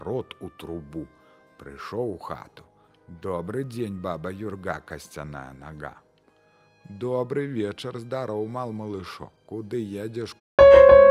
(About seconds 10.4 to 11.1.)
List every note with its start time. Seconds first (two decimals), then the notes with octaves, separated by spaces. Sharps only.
10.59 C#5
10.74 C5
10.89 C#5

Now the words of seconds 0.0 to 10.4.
рот у трубу. Прыйшоў у хату. Добры дзень, баба юрга касцяная нага. Добры вечар здароў мал малышок, куды едзеш,